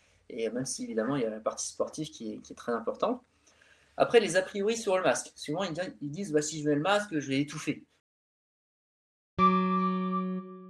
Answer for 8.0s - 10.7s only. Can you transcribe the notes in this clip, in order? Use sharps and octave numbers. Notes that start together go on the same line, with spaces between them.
F#3 D6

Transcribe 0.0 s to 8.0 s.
et même si évidemment il y a la partie sportive qui est très importante. Après, les a priori sur le masque. Souvent, ils disent bah, si je mets le masque, je vais étouffer.